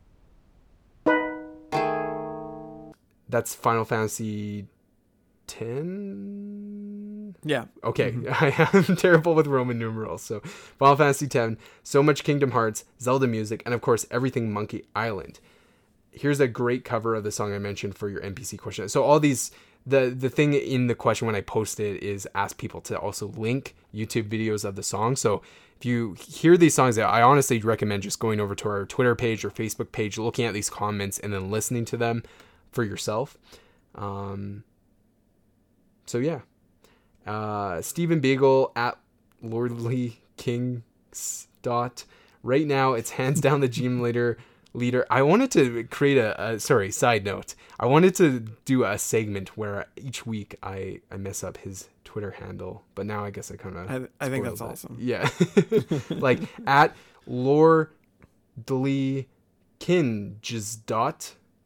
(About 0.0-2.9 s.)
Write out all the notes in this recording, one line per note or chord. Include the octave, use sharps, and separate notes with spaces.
D#4 B4
D#3 A3 G#4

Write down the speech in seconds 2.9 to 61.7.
that's Final Fantasy 10 Yeah. okay i am terrible with roman numerals so final fantasy 10 so much kingdom hearts zelda music and of course everything monkey island here's a great cover of the song i mentioned for your npc question so all these the the thing in the question when i post it is ask people to also link youtube videos of the song so if you hear these songs i honestly recommend just going over to our twitter page or facebook page looking at these comments and then listening to them for yourself um, so yeah, uh, Stephen Beagle at Lordly Kings dot. Right now, it's hands down the gym leader. Leader. I wanted to create a, a sorry side note. I wanted to do a segment where each week I I mess up his Twitter handle, but now I guess I kind of. I, I think that's awesome. Yeah, like at Kinges dot